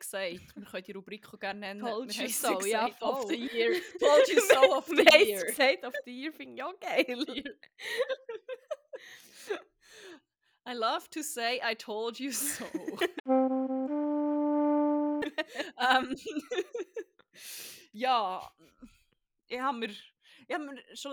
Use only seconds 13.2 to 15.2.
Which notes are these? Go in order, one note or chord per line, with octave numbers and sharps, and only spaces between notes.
C4
C4
C4
D4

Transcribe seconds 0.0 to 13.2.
gesagt. Wir können die Rubrik auch gerne nennen. Told wir you so, dann ja, gesagt, of voll. the year. Told you so of the year. gesagt, auf die Year finde ich auch geil. I love to say I told you so.